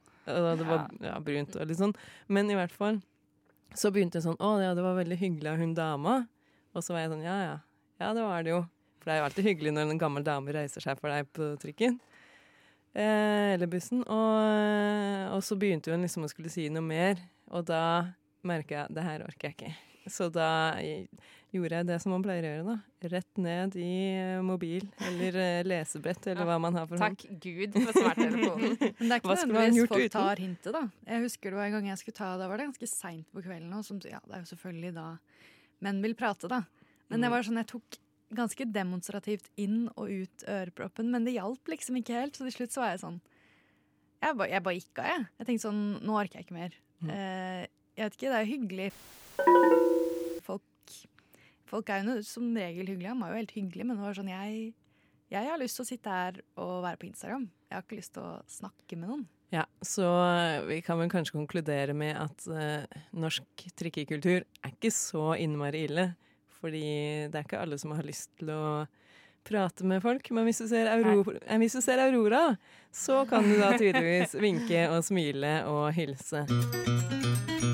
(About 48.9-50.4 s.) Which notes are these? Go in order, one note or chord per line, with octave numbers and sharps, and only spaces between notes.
C#5
F4
C5
E4
B4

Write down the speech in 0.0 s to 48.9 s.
det var ja, brunt og litt sånn. Men i hvert fall så begynte det sånn Å ja, det var veldig hyggelig av hun dama. Og så var jeg sånn Ja ja. Ja, det var det jo. For det er jo alltid hyggelig når en gammel dame reiser seg for deg på trikken. Eh, eller bussen. Og, og så begynte hun liksom å skulle si noe mer, og da merka jeg det her orker jeg ikke. Så da gjorde jeg det som man pleier å gjøre, da. Rett ned i eh, mobil eller eh, lesebrett eller hva man har for hånd. Takk Gud for smarttelefonen. Men det er ikke nødvendigvis folk uten? tar hintet, da. Jeg husker det var en gang jeg skulle ta Da var det ganske seint på kvelden, og som, ja, det er jo selvfølgelig da menn vil prate, da. Men Mm. det var sånn jeg tok ganske demonstrativt inn og ut øreproppen, men det hjalp liksom ikke helt, så til slutt så var jeg sånn Jeg bare, jeg bare gikk av, jeg. Jeg tenkte sånn Nå orker jeg ikke mer. Mm. Eh, jeg vet ikke, det er hyggelig.